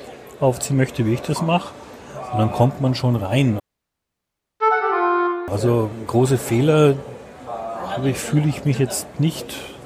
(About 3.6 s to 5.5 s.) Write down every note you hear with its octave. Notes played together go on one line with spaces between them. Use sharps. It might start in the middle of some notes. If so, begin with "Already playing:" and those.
A4
F#5
G4
F4